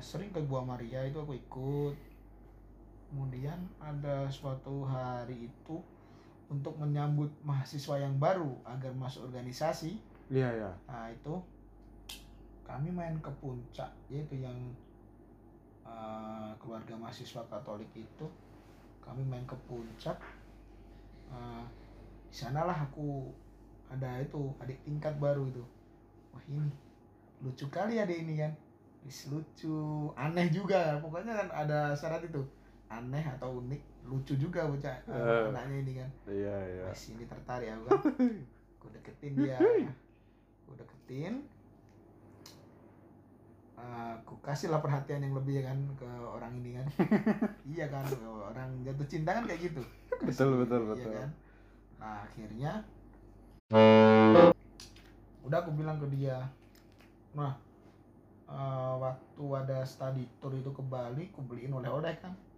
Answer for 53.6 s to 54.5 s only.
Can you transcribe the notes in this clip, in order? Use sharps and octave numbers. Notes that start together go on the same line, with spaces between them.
A2
F2 G#2 E3 F3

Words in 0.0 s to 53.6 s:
Sering ke Gua Maria itu aku ikut. Kemudian ada suatu hari itu untuk menyambut mahasiswa yang baru agar masuk organisasi. Iya, iya. nah itu kami main ke puncak yaitu yang eh, keluarga mahasiswa Katolik itu. Kami main ke puncak. Eh, di sanalah aku ada itu adik tingkat baru itu. Wah ini lucu kali adik ini kan Wis lucu. Aneh juga. Pokoknya kan ada syarat itu. Aneh atau unik lucu juga bocah. Eh. anaknya ini kan. Iya, iya. Wis ini tertarik aku kan. Aku deketin dia. Aku deketin. Aku kasih lah perhatian yang lebih ya kan ke orang ini kan. Iya kan orang jatuh cinta kan kayak gitu. Betul, betul, iya betul. kan? Nah akhirnya